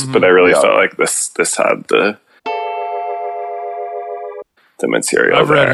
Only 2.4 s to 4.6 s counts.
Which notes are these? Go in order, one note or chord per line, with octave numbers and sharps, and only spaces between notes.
G#4 A4 B4 D5 F5